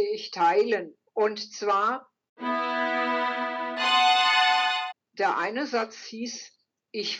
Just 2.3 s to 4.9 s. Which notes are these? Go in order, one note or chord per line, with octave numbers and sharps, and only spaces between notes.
B3 E4
F#5 A5 C6 D#6 F#6 A6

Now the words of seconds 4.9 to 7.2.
der eine Satz hieß, ich